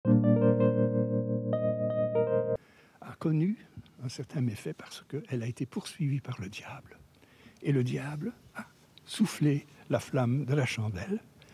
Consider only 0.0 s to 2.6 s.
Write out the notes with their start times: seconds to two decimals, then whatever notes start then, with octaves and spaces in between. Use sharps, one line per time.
0.05 A#2 G3 A#3 D4 C5
0.24 D5
0.36 A#4
0.42 C5
0.60 C5
1.53 D#5
1.90 D#5
2.15 A#4
2.27 C5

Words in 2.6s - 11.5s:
a connu un certain méfait parce qu'elle a été poursuivie par le diable. Et le diable a soufflé la flamme de la chandelle.